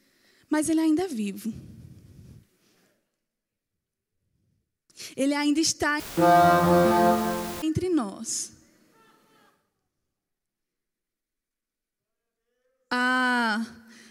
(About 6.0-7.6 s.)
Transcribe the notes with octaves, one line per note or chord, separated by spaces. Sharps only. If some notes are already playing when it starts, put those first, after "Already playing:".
E3 F3
F2
F2 F3
A3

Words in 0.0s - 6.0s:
Mas ele ainda é vivo. Ele ainda está